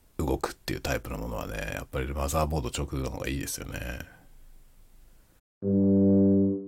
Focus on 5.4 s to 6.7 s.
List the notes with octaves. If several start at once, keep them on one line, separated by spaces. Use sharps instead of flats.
G2